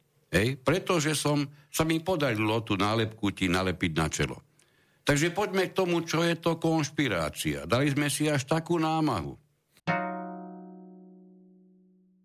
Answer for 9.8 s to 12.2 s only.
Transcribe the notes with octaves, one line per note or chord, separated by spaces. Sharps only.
F#3 D#4 F4 F#4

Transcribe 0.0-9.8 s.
Hej? Pretože som, sa mi podarilo tú nálepku ti nalepiť na čelo. Takže poďme k tomu, čo je to konšpirácia. Dali sme si až takú námahu,